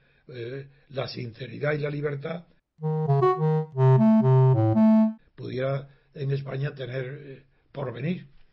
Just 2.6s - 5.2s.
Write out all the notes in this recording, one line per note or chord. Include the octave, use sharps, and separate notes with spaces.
D#3
C#3
F#4
D#3
C3
A3
C3
A2
A3